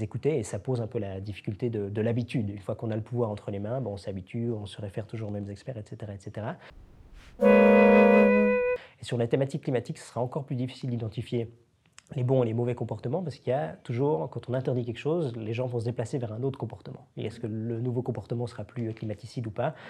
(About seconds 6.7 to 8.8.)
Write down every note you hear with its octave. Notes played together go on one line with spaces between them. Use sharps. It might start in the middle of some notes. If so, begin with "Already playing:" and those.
G#3 A#3 B4 C#5